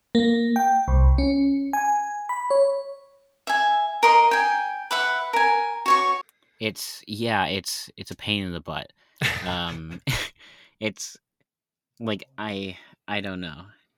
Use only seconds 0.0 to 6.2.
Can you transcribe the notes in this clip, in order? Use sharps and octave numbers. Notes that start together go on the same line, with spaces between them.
A#3
G5
C2
C#4
G#5
B5
C#5
E5 G#5
A#4 D#5 C6
G5 G#5
B4 E5 F#5
A#4 G#5
F#4 C#5 C#6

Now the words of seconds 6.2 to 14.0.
It's yeah, it's it's a pain in the butt. Um, it's like I I don't know.